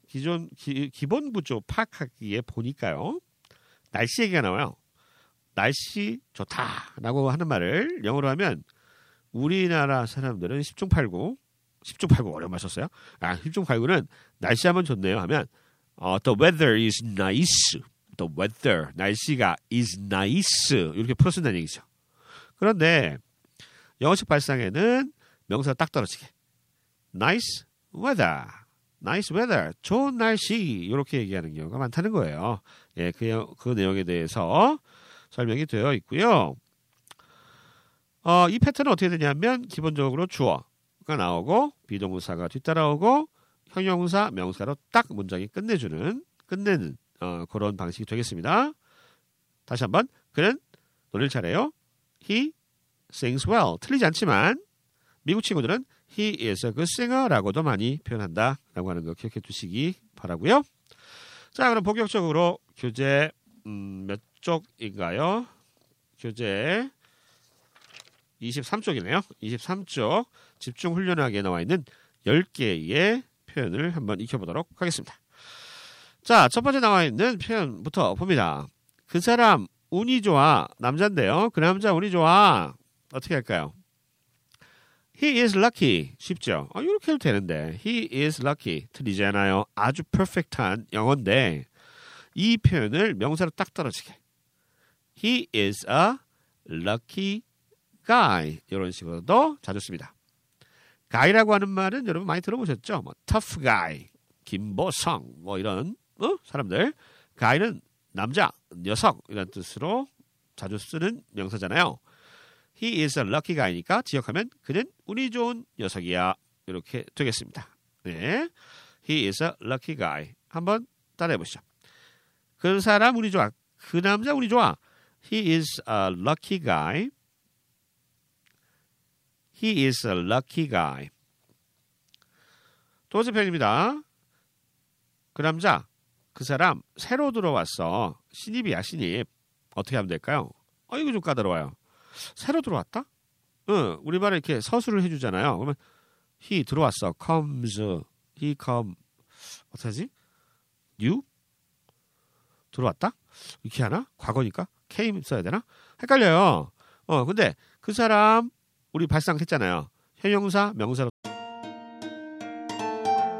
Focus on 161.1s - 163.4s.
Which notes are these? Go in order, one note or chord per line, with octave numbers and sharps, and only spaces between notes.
A#3 A#5
D#4
D#4
A#3
A#5
A3 A5
G5
F3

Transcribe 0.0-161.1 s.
기존 기, 본 구조 파악하기에 보니까요. 날씨 얘기가 나와요. 날씨 좋다라고 하는 말을 영어로 하면 우리나라 사람들은 10중 8구 10중 8구 어려운 말 썼어요. 아, 10중 8구는 날씨 하면 좋네요 하면 어, the weather is nice. the weather 날씨가 is nice 이렇게 풀어쓴다는 얘기죠. 그런데 영어식 발상에는 명사가 딱 떨어지게 nice weather, nice weather, 좋은 날씨 이렇게 얘기하는 경우가 많다는 거예요. 예, 그, 그 내용에 대해서 설명이 되어 있고요. 어, 이 패턴은 어떻게 되냐면 기본적으로 주어가 나오고 비동사가 뒤따라오고 형용사, 명사로 딱 문장이 끝내주는 끝내는 어, 그런 방식이 되겠습니다. 다시 한번 그는 노래를 잘해요. He sings well. 틀리지 않지만 미국 친구들은 he is a good singer라고도 많이 표현한다라고 하는 거 기억해 두시기 바라고요. 자, 그럼 본격적으로 교재 음, 몇 쪽인가요? 교재 23쪽이네요. 23쪽 집중 훈련하게 나와 있는 10개의 표현을 한번 익혀보도록 하겠습니다. 자, 첫 번째 나와 있는 표현부터 봅니다. 그 사람 운이 좋아. 남자인데요. 그 남자 운이 좋아. 어떻게 할까요? He is lucky. 쉽죠? 아, 이렇게 해도 되는데. He is lucky. 틀리지 않아요. 아주 퍼펙트한 영어인데 이 표현을 명사로 딱 떨어지게. He is a lucky guy. 이런 식으로도 자주 씁니다. guy라고 하는 말은 여러분 많이 들어보셨죠? 뭐 tough guy, 김보성 뭐 이런 어? 사람들. guy는 남자, 녀석 이런 뜻으로 자주 쓰는 명사잖아요. He is a lucky guy니까 지역하면 그는 운이 좋은 녀석이야. 이렇게 되겠습니다. 네. He is a lucky guy. 한번 따라해 보시죠. 그 사람 운이 좋아. 그 남자 운이 좋아. He is a lucky guy. He is a lucky guy. 두 번째 편입니다. 그 남자, 그 사람 새로 들어왔어. 신입이야, 신입. 어떻게 하면 될까요? 어, 이거 좀 까다로워요. 새로 들어왔다? 응, 우리말에 이렇게 서술을 해주잖아요. 그러면 he 들어왔어. comes, he come. 어떻게 하지? new? 들어왔다? 이렇게 하나? 과거니까? came 써야 되나? 헷갈려요. 어, 근데 그 사람 우리 발상했잖아요. 형용사, 명사로